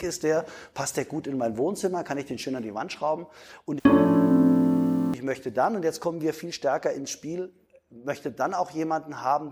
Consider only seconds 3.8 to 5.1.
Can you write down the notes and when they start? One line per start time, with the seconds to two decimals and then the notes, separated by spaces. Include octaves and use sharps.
3.85 A2 F3 A3 C#4 D4
4.27 C4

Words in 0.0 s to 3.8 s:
ist der, passt der gut in mein Wohnzimmer, kann ich den schön an die Wand schrauben? Und